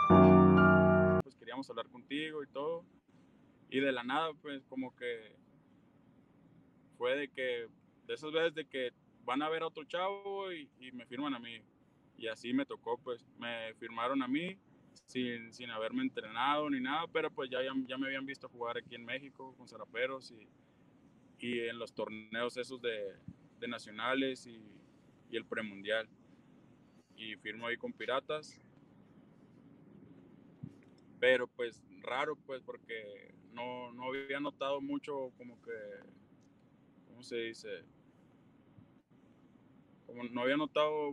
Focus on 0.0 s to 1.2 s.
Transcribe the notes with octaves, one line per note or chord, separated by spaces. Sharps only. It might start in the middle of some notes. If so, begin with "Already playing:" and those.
Already playing: D6
F#2 D#3 F#3 A#3
F6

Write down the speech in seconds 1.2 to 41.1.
pues queríamos hablar contigo y todo. Y de la nada, pues como que fue de que, de esas veces de que van a ver a otro chavo y, me firman a mí. Y así me tocó, pues me firmaron a mí sin, sin haberme entrenado ni nada, pero pues ya, ya, me habían visto jugar aquí en México con Zaraperos y, y en los torneos esos de, de nacionales y el premundial. Y firmo ahí con Piratas pero pues raro pues porque no, no había notado mucho como que, ¿cómo se dice? Como no había notado